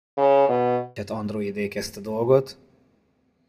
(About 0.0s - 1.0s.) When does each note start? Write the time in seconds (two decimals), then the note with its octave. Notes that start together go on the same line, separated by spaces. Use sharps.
0.17 C#3
0.49 B2